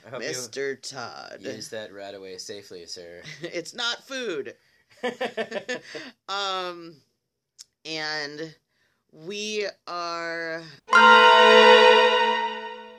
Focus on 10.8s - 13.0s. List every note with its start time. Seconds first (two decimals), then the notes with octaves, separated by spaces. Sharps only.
10.93 A3 B4 A#5 C6 F6 G6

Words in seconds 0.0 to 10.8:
I hope Mr. Todd. you used that right away safely, sir. it's not food. Um, and we are